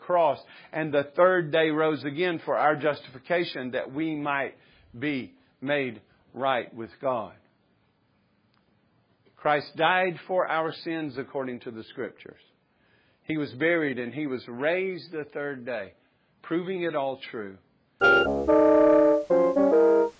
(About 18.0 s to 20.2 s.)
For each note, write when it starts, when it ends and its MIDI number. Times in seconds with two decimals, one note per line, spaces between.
18.02 18.24 37
18.02 18.24 46
18.02 18.24 61
18.02 18.24 67
18.02 18.24 89
18.24 18.41 37
18.48 19.16 63
18.48 19.16 69
18.48 19.16 74
19.31 19.49 53
19.31 19.49 54
19.31 19.49 61
19.31 19.49 72
19.56 19.69 55
19.56 19.69 61
19.71 20.02 56
19.71 20.02 64
19.71 20.02 68
19.71 20.02 70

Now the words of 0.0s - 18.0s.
cross. And the third day rose again for our justification that we might be made right with God. Christ died for our sins according to the Scriptures. He was buried and he was raised the third day, proving it all true.